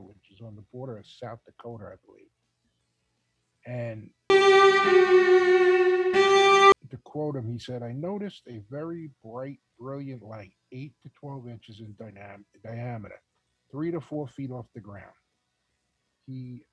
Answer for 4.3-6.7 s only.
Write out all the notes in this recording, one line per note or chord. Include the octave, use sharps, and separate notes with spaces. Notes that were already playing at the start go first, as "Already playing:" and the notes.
Already playing: G4
F#4
G4